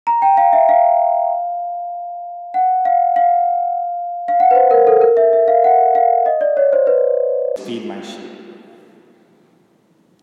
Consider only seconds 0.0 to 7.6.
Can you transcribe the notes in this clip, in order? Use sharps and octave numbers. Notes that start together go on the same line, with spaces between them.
A#5
G5
F5
E5
F5
F#5
F5
F5
F5
F#5
B4
C5
A#4
A4
A#4
E5
E5
F5
F#5
F5
D#5
D5
C#5
C5
B4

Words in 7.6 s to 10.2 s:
Feed my sheep.